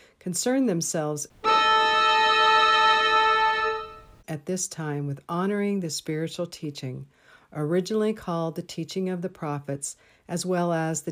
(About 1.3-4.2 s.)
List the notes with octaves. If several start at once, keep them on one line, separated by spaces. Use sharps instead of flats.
A4 D#5 E6